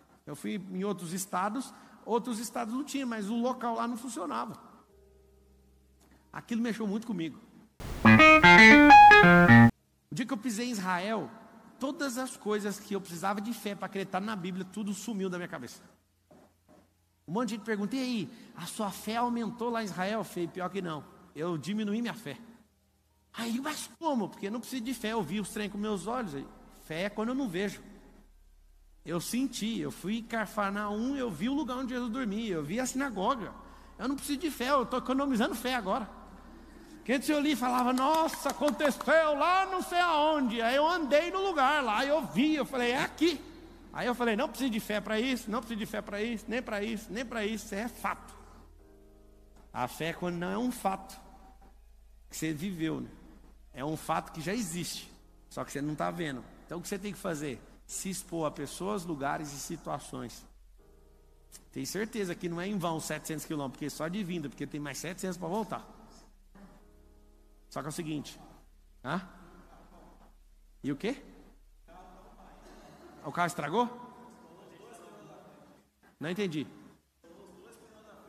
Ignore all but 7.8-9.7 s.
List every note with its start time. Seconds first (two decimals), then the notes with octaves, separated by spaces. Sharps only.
8.05 A2
8.19 D#4
8.44 F3
8.58 A3
8.71 D4
8.90 G#5
9.11 G#4
9.23 F3
9.48 A#2